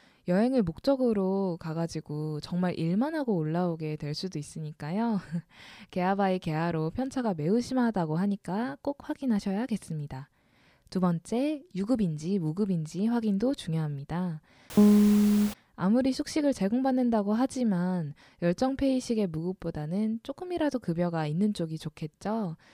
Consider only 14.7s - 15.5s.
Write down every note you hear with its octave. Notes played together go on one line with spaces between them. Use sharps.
G#3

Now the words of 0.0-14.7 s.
여행을 목적으로 가가지고 정말 일만 하고 올라오게 될 수도 있으니까요. 개아바의 개아로 편차가 매우 심하다고 하니까 꼭 확인하셔야겠습니다. 두 번째, 유급인지 무급인지 확인도 중요합니다.